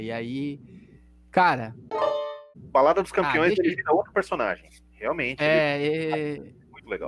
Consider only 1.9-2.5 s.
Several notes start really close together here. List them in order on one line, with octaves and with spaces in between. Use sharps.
A4 D#5 C6 D5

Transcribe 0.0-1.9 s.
E aí, cara.